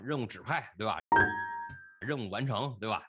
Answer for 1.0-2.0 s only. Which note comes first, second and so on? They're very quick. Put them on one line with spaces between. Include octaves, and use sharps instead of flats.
A#5 G6 G#6